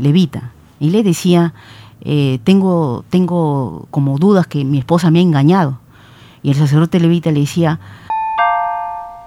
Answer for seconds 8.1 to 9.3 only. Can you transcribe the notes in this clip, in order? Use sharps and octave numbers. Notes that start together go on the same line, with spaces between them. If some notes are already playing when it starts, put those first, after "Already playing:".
Already playing: A5
F5 A#5 D6 G6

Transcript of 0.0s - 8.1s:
levita y le decía, eh, tengo, tengo como dudas que mi esposa me ha engañado. Y el sacerdote levita le decía,